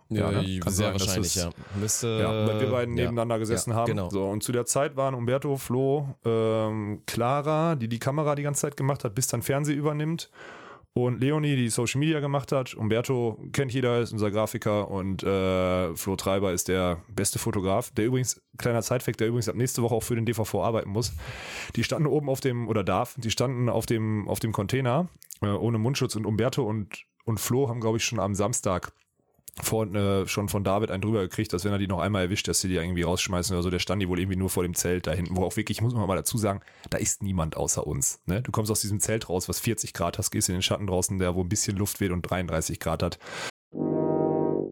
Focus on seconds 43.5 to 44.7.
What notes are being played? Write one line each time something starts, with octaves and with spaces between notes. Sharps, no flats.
G1 D#3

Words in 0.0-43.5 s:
Ja, ja ne? sehr sein, wahrscheinlich, es, ja. Müsste, ja, weil wir beiden ja, nebeneinander gesessen ja, haben. Genau. So, und zu der Zeit waren Umberto, Flo, ähm, Clara, die die Kamera die ganze Zeit gemacht hat, bis dann Fernseh übernimmt Und Leonie, die Social Media gemacht hat, Umberto kennt jeder, ist unser Grafiker und äh, Flo Treiber ist der beste Fotograf, der übrigens, kleiner Sidefact, der übrigens ab nächste Woche auch für den DVV arbeiten muss. Die standen oben auf dem, oder darf, die standen auf dem, auf dem Container äh, ohne Mundschutz und Umberto und, und Flo haben, glaube ich, schon am Samstag vor, äh, schon von David einen drüber gekriegt, dass wenn er die noch einmal erwischt, dass sie die irgendwie rausschmeißen oder so. Der stand die wohl irgendwie nur vor dem Zelt da hinten, wo auch wirklich, muss man mal dazu sagen, da ist niemand außer uns. Ne? Du kommst aus diesem Zelt raus, was 40 Grad hast, gehst in den Schatten draußen, der wo ein bisschen Luft weht und 33 Grad hat.